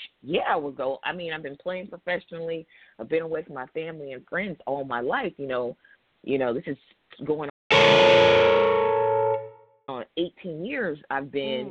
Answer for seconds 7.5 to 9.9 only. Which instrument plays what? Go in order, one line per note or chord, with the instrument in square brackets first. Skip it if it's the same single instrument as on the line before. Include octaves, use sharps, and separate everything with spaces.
[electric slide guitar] A4 A#4 C#5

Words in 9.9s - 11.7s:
on 18 years. I've been